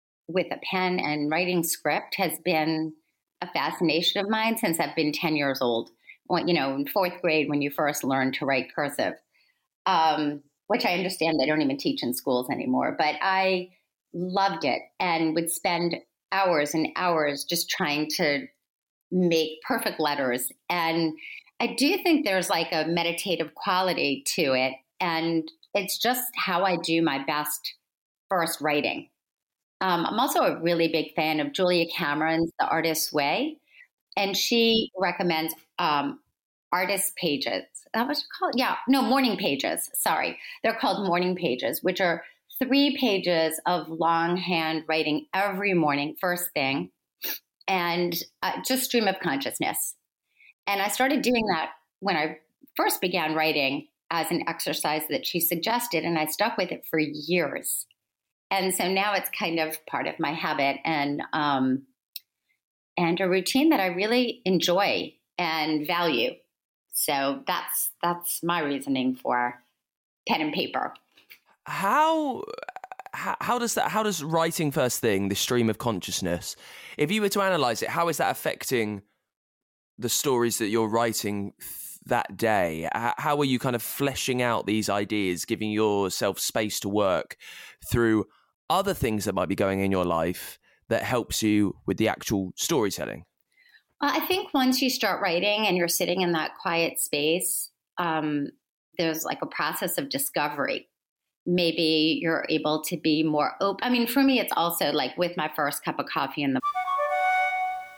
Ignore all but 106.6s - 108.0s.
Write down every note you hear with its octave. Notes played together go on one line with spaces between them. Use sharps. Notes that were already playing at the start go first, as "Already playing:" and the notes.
D6
F#5
C#6
D5
F#5